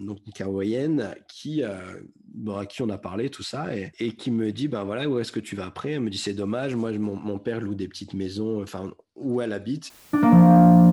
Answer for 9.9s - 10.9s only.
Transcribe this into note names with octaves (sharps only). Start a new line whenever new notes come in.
D4
A#3
F3